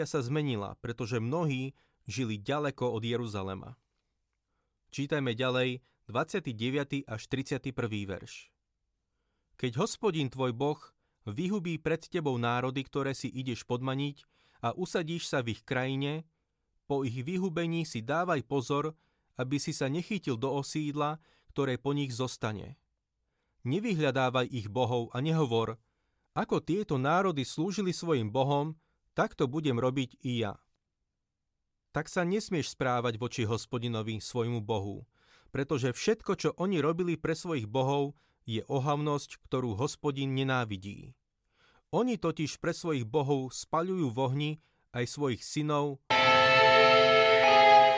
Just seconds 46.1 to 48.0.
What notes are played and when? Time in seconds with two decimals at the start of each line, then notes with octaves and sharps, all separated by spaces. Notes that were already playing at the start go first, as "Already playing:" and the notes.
46.11 A4 C5 E5
47.44 G#4 G#5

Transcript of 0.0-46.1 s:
sa zmenila, pretože mnohí žili ďaleko od Jeruzalema. Čítajme ďalej 29. až 31. verš. Keď hospodin tvoj boh vyhubí pred tebou národy, ktoré si ideš podmaniť a usadíš sa v ich krajine, po ich vyhubení si dávaj pozor, aby si sa nechytil do osídla, ktoré po nich zostane. Nevyhľadávaj ich bohov a nehovor, ako tieto národy slúžili svojim bohom, tak to budem robiť i ja. Tak sa nesmieš správať voči hospodinovi, svojmu bohu, pretože všetko, čo oni robili pre svojich bohov, je ohavnosť, ktorú hospodin nenávidí. Oni totiž pre svojich bohov spaľujú v ohni aj svojich synov